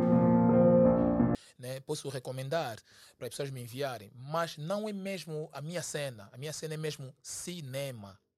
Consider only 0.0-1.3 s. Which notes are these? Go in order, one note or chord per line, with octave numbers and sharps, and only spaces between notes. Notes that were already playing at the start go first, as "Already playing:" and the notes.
Already playing: A#2 F3 C4
A#2
F3 C4
A#1
A#2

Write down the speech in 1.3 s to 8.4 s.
né? posso recomendar para as pessoas me enviarem, mas não é mesmo a minha cena. A minha cena é mesmo cinema.